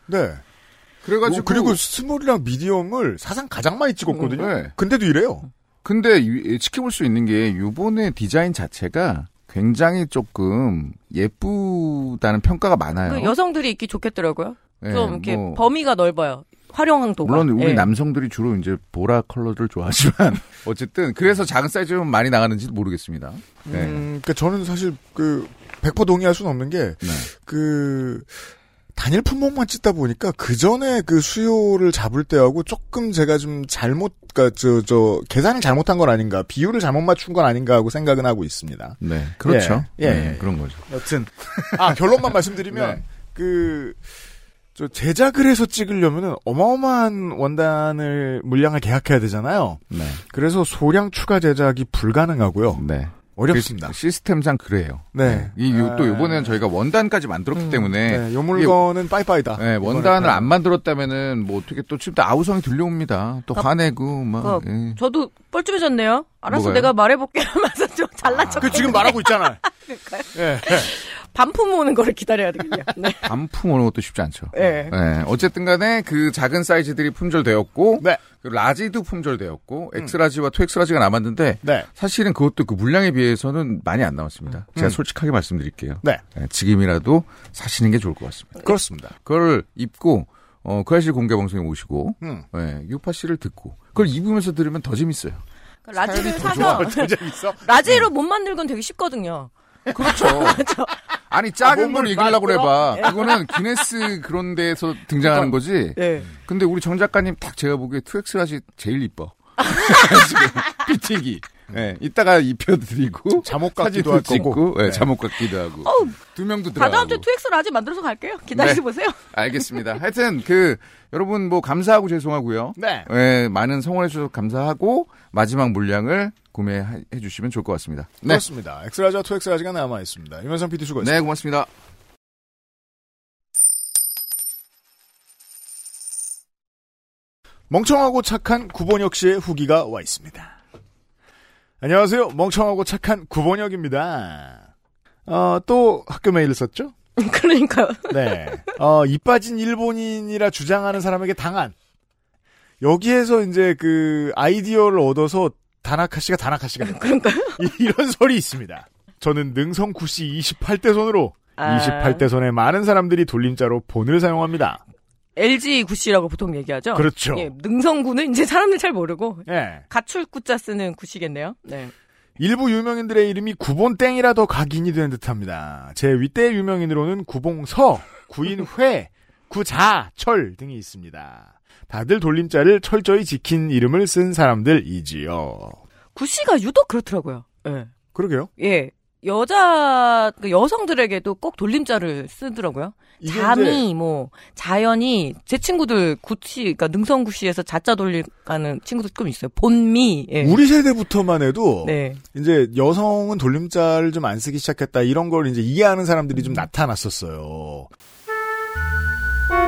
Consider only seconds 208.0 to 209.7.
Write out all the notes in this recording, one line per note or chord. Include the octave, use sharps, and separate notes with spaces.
A4
D#2 F#6
B1
E1 F4 F#4 F#5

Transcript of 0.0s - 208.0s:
네. 그래가지고 어, 그리고 small이랑 medium을 사상 가장 많이 찍었거든요. 네. 근데도 이래요. 근데 이- 지켜볼 수 있는 게 요번에 디자인 자체가 굉장히 조금 예쁘다는 평가가 많아요. 그 여성들이 입기 좋겠더라고요. 예, 좀 이렇게 뭐 범위가 넓어요. 활용도가. 물론 우리 예. 남성들이 주로 이제 보라 컬러를 좋아하지만 어쨌든 그래서 작은 사이즈면 많이 나가는지 모르겠습니다. 네. 음, 그니까 저는 사실 그, 100% 동의할 수는 없는 게, 네. 그, 단일 품목만 찍다 보니까 그 전에 그 수요를 잡을 때하고 조금 제가 좀 잘못, 그, 저, 저, 계산을 잘못한 건 아닌가, 비율을 잘못 맞춘 건 아닌가 하고 생각은 하고 있습니다. 네, 그렇죠. 예, 예, 네, 예. 그런 거죠. 여튼. 아, 결론만 말씀드리면, 네. 그, 저, 제작을 해서 찍으려면은 어마어마한 원단을, 물량을 계약해야 되잖아요. 네, 그래서 소량 추가 제작이 불가능하고요. 네. 어렵습니다. 그 시스템상 그래요. 네. 이, 요- 또 아. 이번에는 저희가 원단까지 만들었기 음. 때문에. 네, 요 물건은 빠이빠이다. 네, 원단을. 안 만들었다면은 뭐 어떻게 또 지금 또 아우성이 들려옵니다. 또 그- 화내고 막. 그- 예. 저도 뻘쭘해졌네요. 알았어, 뭐가요? 내가 말해볼게 하면서 좀 잘난 척. 그 지금 말하고 있잖아. 그러니까요. 예. 반품 오는 거를 기다려야 되겠네요. 네. 반품 오는 것도 쉽지 않죠. 네. 네, 어쨌든 간에 그 작은 사이즈들이 품절되었고, 네. 그 large도 품절되었고, 엑스라지와 투엑스라지가 남았는데, 네. 사실은 그것도 그 물량에 비해서는 많이 안 남았습니다. 제가 음. 솔직하게 말씀드릴게요. 네. 네, 지금이라도 사시는 게 좋을 것 같습니다. 그렇습니다. 그걸 입고, 어, 그 아실 공개 방송에 오시고, 음. 네, 요파시를 듣고, 그걸 입으면서 들으면 더 재밌어요. 그러니까 large를 사서 더 재밌어? large로 못 만들 건 되게 쉽거든요. 그렇죠. 아니, 작은 아, 걸 만들어? 해봐. 그거는 기네스 그런 데서 등장하는 거지. 네. 근데 우리 정 작가님 딱 제가 보기에 2X large 제일 이뻐. 지금 fitting이. 예, 이따가 입혀드리고 잠옷 같기도 할 찍고. 예, 네. 잠옷 같기도 하고 어우, 두 명도 다 다음 들어가고 주에 2X large 만들어서 갈게요. 기다리고 네. 보세요. 알겠습니다. 하여튼 그 여러분 뭐 감사하고 죄송하고요. 네. 예, 많은 성원해 주셔서 감사하고 마지막 물량을 구매해 주시면 좋을 것 같습니다. 네, 그렇습니다. 엑스라지와 투엑스라지가 남아 있습니다. 유면상 PD 수고했습니다. 네 고맙습니다. 멍청하고 착한 구본혁 씨의 후기가 와 있습니다. 안녕하세요. 멍청하고 착한 구본혁입니다. 어, 또 학교 메일을 썼죠? 그러니까요. 네. 어, 이 빠진 일본인이라 주장하는 사람에게 당한. 여기에서 이제 그 아이디어를 얻어서 다나카 씨가 다나카 씨가 됐다. 그러니까요. 이- 이런 설이 있습니다. 저는 능성구 씨 28대 손으로 아. 28대 손에 많은 사람들이 돌림자로 본을 사용합니다. LG 구씨라고 보통 얘기하죠. 그렇죠. 예, 능성구는 이제 사람들 잘 모르고 예. 가출구자 쓰는 구씨겠네요. 네. 일부 유명인들의 이름이 구본 땡이라 더 각인이 되는 듯합니다. 제 윗대 유명인으로는 구봉서, 구인회, 구자철 등이 있습니다. 다들 돌림자를 철저히 지킨 이름을 쓴 사람들이지요. 구씨가 유독 그렇더라고요. 예. 그러게요. 예. 여자 그 여성들에게도 꼭 돌림자를 쓰더라고요. 잠이 뭐 자연이 제 친구들 구씨 그러니까 능성구씨에서 자자 돌림가는 친구들 좀 있어요. 본미. 예. 우리 세대부터만 해도 네. 이제 여성은 돌림자를 좀 안 쓰기 시작했다 이런 걸 이제 이해하는 사람들이 좀 나타났었어요.